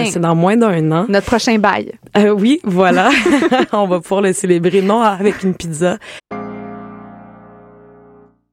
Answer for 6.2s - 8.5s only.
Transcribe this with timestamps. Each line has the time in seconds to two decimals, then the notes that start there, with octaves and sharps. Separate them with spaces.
6.31 A#1 G#3 C4 F5 D6 C7